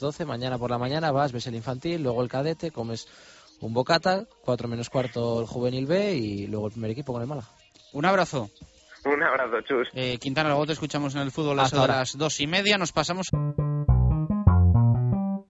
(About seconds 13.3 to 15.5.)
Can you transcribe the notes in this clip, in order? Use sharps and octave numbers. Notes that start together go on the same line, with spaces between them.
D3
D3
B1
D#3
G#3
F2
A#2
B2
G3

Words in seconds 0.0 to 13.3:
12, mañana por la mañana vas, ves el infantil, luego el cadete, comes un Bocata, 4 menos cuarto el Juvenil B y luego el primer equipo con el Málaga. Un abrazo. Un abrazo, Chus. Eh, Quintana, luego te escuchamos en el fútbol a las dos y media. Nos pasamos